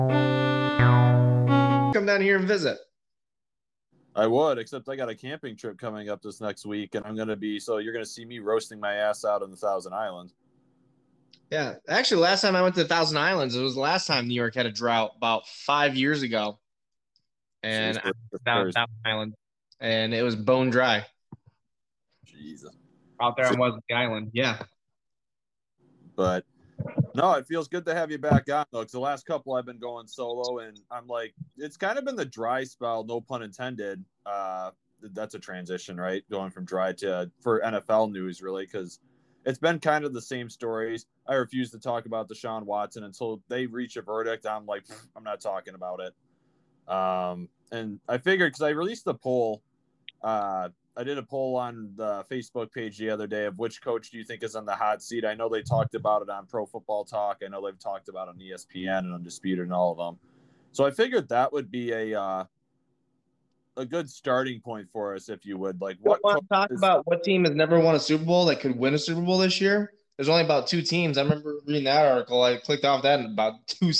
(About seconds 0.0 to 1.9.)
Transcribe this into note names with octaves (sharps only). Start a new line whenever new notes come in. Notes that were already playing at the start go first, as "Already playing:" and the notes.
Already playing: C3
D4
B2
C#4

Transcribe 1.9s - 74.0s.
come down here and visit. I would, except I got a camping trip coming up this next week, and I'm going to be so you're going to see me roasting my ass out on the Thousand Islands. Yeah, actually, last time I went to the Thousand Islands, it was the last time New York had a drought about five years ago, and I down Thousand Island, and it was bone dry. Jesus, out there on Wellesley Island, yeah. But no, it feels good to have you back on though, because the last couple I've been going solo, and I'm like, it's kind of been the dry spell, no pun intended. Uh, that's a transition, right? Going from dry to for NFL news, really, because it's been kind of the same stories. I refuse to talk about Deshaun Watson until they reach a verdict. I'm like, I'm not talking about it. Um, and I figured because I released the poll uh, I did a poll on the Facebook page the other day of which coach do you think is on the hot seat. I know they talked about it on Pro Football Talk. I know they've talked about it on ESPN and Undisputed and all of them. So I figured that would be a uh, a good starting point for us, if you would. Like, what? Want to talk is- about what team has never won a Super Bowl that could win a Super Bowl this year? There's only about two teams. I remember reading that article. I clicked off that in about two